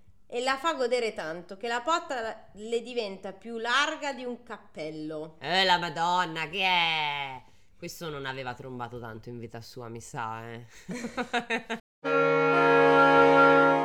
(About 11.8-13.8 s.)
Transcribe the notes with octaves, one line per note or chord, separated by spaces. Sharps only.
D#3 C#4
F4 G#4 A#4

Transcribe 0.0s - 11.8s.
e la fa godere tanto che la potta le diventa più larga di un cappello. Eh, la madonna, che è? Questo non aveva trombato tanto in vita sua, mi sa, eh.